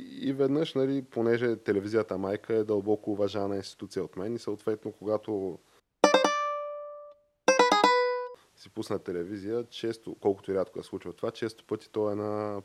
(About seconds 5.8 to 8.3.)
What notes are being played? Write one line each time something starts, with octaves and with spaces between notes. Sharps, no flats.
D5
C5
D5
C5
B4
G#4
B4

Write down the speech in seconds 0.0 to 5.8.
и веднъж, нали, понеже телевизията майка е дълбоко уважана институция от мен и съответно, когато